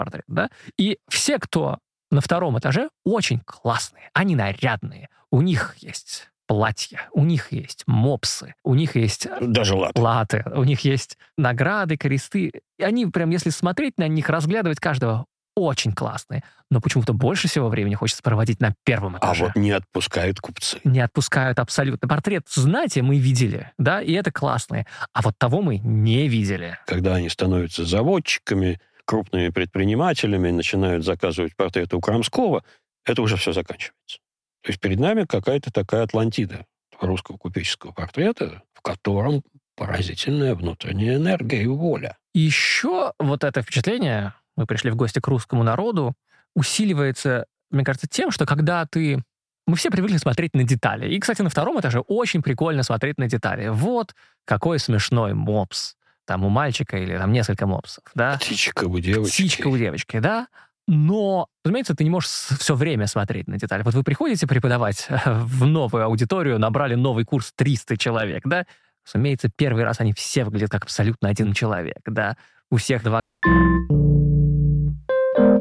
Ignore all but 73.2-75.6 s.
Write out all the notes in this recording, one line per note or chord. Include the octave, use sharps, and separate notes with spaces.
C2 F3 E4 C6 A6
A#1 D3
C5
G#3 B3 A#4 C5 D5